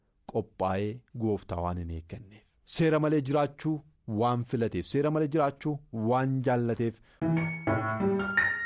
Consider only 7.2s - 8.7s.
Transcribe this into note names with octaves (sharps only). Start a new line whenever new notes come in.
E3
C#7
A2
G3
F6
A#6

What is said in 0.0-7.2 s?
qophaa'ee gooftaa waan hin eegganneef. Seera malee jiraachuu waan filateef seera malee jiraachuu waan jaallateef